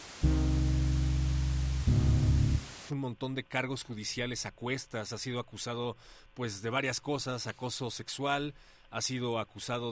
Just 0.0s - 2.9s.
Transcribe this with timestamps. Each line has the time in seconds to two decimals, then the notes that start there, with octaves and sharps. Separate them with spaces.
0.23 C2 C3 D#3
1.87 D1 C#2 G#2 B2